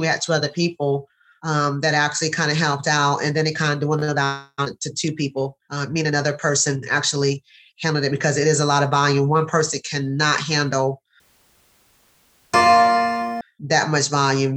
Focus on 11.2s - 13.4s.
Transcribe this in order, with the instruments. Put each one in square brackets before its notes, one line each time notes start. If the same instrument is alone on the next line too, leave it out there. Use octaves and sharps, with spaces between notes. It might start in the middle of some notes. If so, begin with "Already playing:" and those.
[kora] A#3 D5 [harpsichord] F4